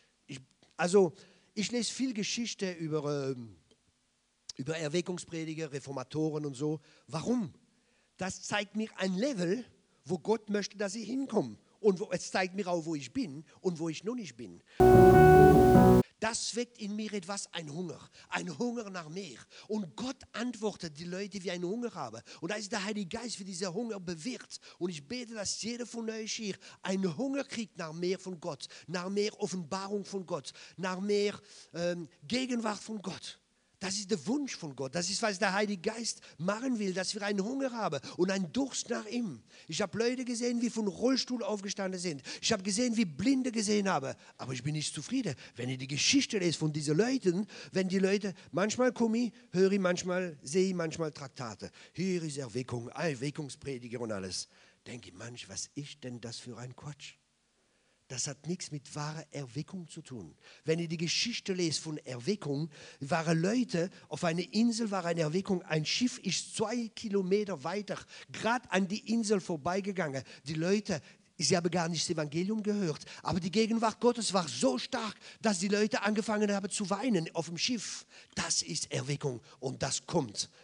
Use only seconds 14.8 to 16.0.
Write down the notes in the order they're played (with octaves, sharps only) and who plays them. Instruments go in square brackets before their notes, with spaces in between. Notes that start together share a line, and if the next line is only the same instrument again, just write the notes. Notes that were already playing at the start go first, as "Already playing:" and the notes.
Already playing: [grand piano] B1 [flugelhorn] F#4
[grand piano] A#2 F#3
[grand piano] D#2 [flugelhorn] F#4
[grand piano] D3 G#3
[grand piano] B1 [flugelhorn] F#4
[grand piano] B2 F#3 B3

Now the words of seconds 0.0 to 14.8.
Ich, also, ich lese viel Geschichte über, ähm, über Erweckungsprediger, Reformatoren und so. Warum? Das zeigt mir ein Level, wo Gott möchte, dass ich hinkomme. Und es zeigt mir auch, wo ich bin und wo ich noch nicht bin.